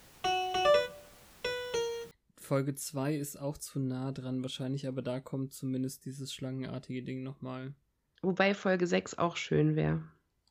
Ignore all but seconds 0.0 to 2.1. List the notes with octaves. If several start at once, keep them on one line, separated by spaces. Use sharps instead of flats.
F#4
F#4
D5
B4
B4
A#4